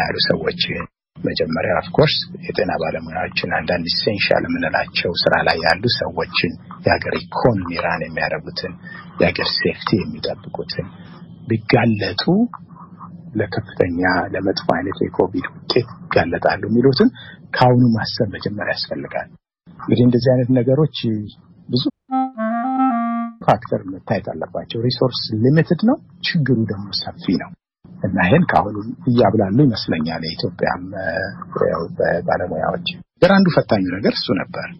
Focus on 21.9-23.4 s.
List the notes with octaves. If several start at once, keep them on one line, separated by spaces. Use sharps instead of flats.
C4
A3
A#3
C4
C4
A#3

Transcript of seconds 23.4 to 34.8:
factor መታየት አለባቸው። resource limited ነው፣ ችግሩ ደግሞ ሰፊ ነው እና ይህን ከአሁኑ እያብላሉ ይመስለኛል የኢትዮጵያም ባለሙያዎች ግን አንዱ ፈታኙ ነገር እሱ ነበር።